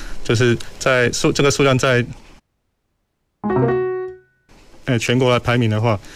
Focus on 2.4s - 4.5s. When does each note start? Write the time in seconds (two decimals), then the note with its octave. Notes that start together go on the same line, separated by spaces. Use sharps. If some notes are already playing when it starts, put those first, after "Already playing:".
3.44 G#3
3.50 F#4
3.56 C3
3.62 A#3
3.68 F#4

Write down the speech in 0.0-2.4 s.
就是在数这个数量在，